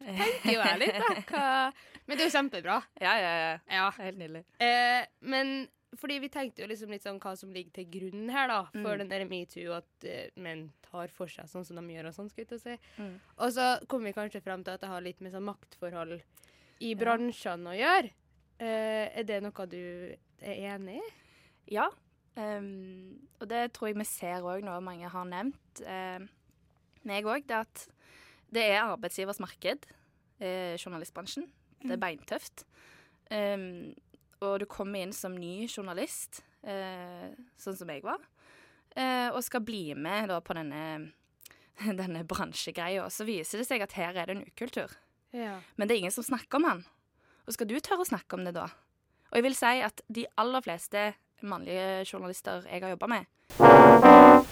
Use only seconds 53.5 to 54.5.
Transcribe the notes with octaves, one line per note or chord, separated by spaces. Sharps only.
D2 A#2 C#3 A#3 B3 D4
F#2 F#3 B3 C4 D4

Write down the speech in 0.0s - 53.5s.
Tenker jo jeg litt, da. Hva? Men det er jo kjempebra. Ja, ja, ja. Ja. Helt nydelig. Eh, men fordi vi tenkte jo liksom litt sånn hva som ligger til grunn her, da, for Mm. den der metoo, at uh, menn tar for seg sånn som de gjør og sånn, skulle jeg si. Mm. Og så kom vi kanskje frem til at det har litt med sånn maktforhold i bransjene å gjøre. Uh, er det noe du er enig i? Ja. Um, og det tror jeg vi ser òg nå, mange har nevnt. Uh, meg òg, det at det er arbeidsgivers marked, uh, journalistbransjen. Det er beintøft. Um, og du kommer inn som ny journalist, uh, sånn som jeg var, eh, og skal bli med da på denne, denne bransjegreia. Så viser det seg at her er det en ukultur. Ja. Men det er ingen som snakker om han. Og skal du tørre å snakke om det da? Og jeg vil si at de aller fleste mannlige journalister jeg har jobba med,